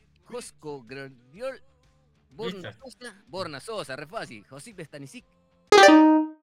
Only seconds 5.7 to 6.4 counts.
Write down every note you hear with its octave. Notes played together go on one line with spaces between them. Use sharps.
G#4
G4
D5
D#4